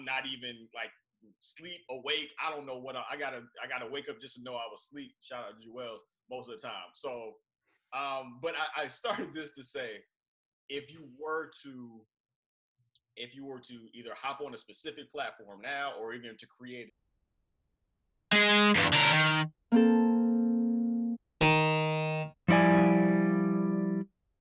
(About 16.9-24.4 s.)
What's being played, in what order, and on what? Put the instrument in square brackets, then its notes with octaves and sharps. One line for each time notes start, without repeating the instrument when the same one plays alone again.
[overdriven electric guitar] G#3 G#4
E2 G2
D3 A#4
D#3
[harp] A#3 C4 A4
[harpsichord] D#3
[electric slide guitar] F3 G3 E4 D5 G#5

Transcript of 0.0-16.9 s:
not even like sleep awake. I don't know what I, I gotta I gotta wake up just to know I was asleep. Shout out to Joel's most of the time. So, um, but I, I started this to say, if you were to if you were to either hop on a specific platform now or even to create